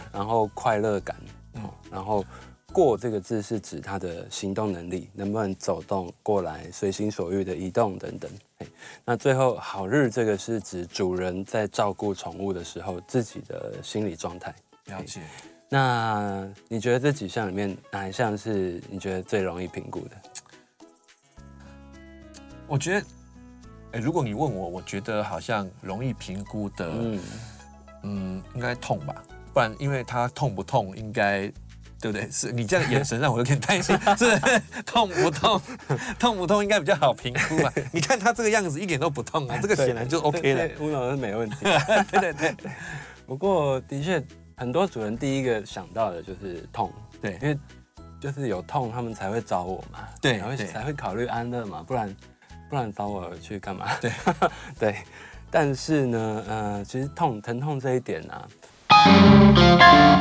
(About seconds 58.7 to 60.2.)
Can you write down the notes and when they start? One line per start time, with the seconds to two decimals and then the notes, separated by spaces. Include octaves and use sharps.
58.91 D#3 G#5 D#6
59.05 F#2 G3 G#3
59.28 C#2
59.57 F3 F4
59.80 F#2 F5 C6 G#6 A6
59.93 D3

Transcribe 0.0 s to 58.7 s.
然后快乐感，嗯，然后过这个字是指他的行动能力，能不能走动过来，随心所欲的移动等等。那最后好日这个是指主人在照顾宠物的时候自己的心理状态。了解。那你觉得这几项里面哪一项是你觉得最容易评估的？我觉得，哎，如果你问我，我觉得好像容易评估的，嗯，嗯，应该痛吧，不然因为他痛不痛，应该对不对？是你这样眼神让我有点担心， 是痛不痛？痛不痛应该比较好评估吧？你看他这个样子一点都不痛啊，这个显然就 OK 了，乌龙是没问题。对对对，不过的确，很多主人第一个想到的就是痛，对，因为就是有痛，他们才会找我嘛，对，然后才会考虑安乐嘛，不然。不然找我去干嘛？对对，但是呢，呃，其实痛疼痛这一点呢、啊，